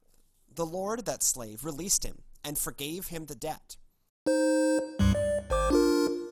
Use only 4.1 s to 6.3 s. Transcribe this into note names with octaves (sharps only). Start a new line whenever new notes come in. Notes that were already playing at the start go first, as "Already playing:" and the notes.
D#4 C5
C#2 G2 G3
D5
G#1 C5 D6
D4 F4 A#4